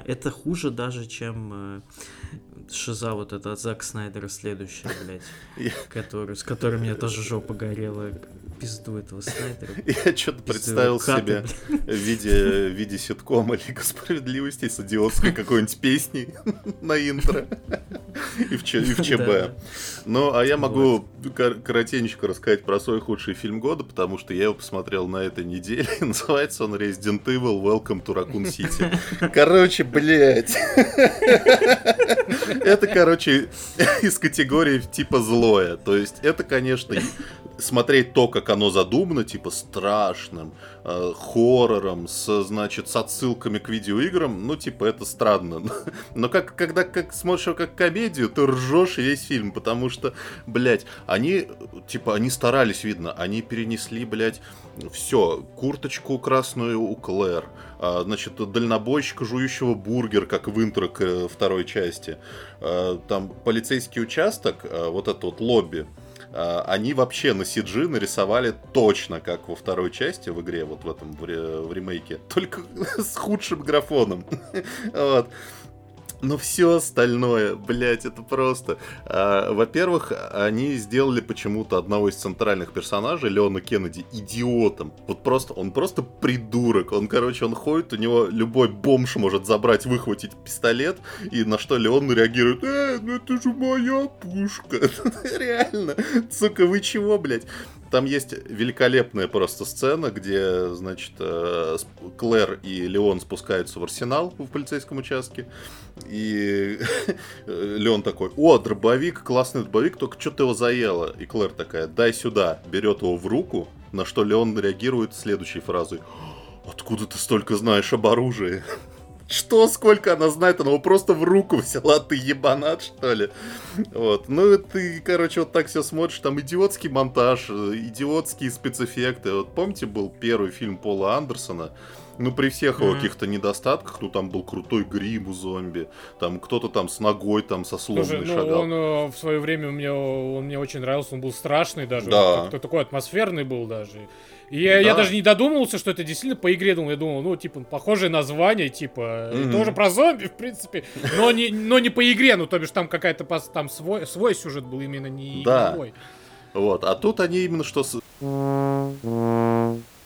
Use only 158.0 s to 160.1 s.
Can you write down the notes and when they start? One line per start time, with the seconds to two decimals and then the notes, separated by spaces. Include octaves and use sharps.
158.22 C#3
159.04 A#2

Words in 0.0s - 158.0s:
Это хуже даже, чем э, Шиза вот эта от Зак Снайдера следующая, блядь. Который, с которым меня тоже жопа горела пизду этого Снайдера. Я что-то представил себе в виде, в виде ситкома Лига Справедливости с идиотской какой-нибудь песней на интро и в ЧБ. Ну, а я могу коротенько рассказать про свой худший фильм года, потому что я его посмотрел на этой неделе. Называется он Resident Evil Welcome to Raccoon City. Короче, блядь. Это, короче, из категории типа злое. То есть это, конечно, смотреть то, как оно задумано, типа страшным, э, хоррором, с, значит, с отсылками к видеоиграм, ну, типа, это странно. Но как, когда как смотришь его как комедию, ты ржешь весь фильм, потому что, блядь, они, типа, они старались, видно, они перенесли, блядь, все, курточку красную у Клэр, а, значит, дальнобойщика, жующего бургер, как в интро к э, второй части, а, там полицейский участок, а, вот это вот лобби, они вообще на CG нарисовали точно, как во второй части в игре, вот в этом в ремейке, только с худшим графоном. вот. Но все остальное, блядь, это просто... А, во-первых, они сделали почему-то одного из центральных персонажей, Леона Кеннеди, идиотом. Вот просто, он просто придурок. Он, короче, он ходит, у него любой бомж может забрать, выхватить пистолет, и на что Леон реагирует, э, ну это же моя пушка. Реально. Сука, вы чего, блядь? Там есть великолепная просто сцена, где, значит, э, Клэр и Леон спускаются в арсенал в полицейском участке. И Леон такой, о, дробовик, классный дробовик, только что ты его заела. И Клэр такая, дай сюда, берет его в руку, на что Леон реагирует следующей фразой. Откуда ты столько знаешь об оружии? Что, сколько она знает, она его просто в руку взяла, ты ебанат, что ли? Вот, ну ты, короче, вот так все смотришь, там идиотский монтаж, идиотские спецэффекты. Вот помните, был первый фильм Пола Андерсона, ну, при всех его mm-hmm. каких-то недостатках, ну, там был крутой грим у зомби, там кто-то там с ногой, там со сломанной Слушай, ну, шагал. он э, в свое время мне, он мне очень нравился, он был страшный даже, да. он такой атмосферный был даже. И я, да. я даже не додумывался, что это действительно по игре думал. Я думал, ну, типа, похожее название, типа, mm-hmm. тоже про зомби, в принципе, но не, но не по игре, ну, то бишь там какая-то там свой, свой сюжет был именно не да. игровой. Вот. А тут они именно что,